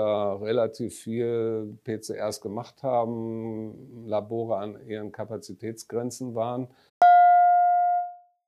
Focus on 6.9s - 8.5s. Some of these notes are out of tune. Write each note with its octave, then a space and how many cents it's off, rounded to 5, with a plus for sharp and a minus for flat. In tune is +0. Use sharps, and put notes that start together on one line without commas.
F5 +25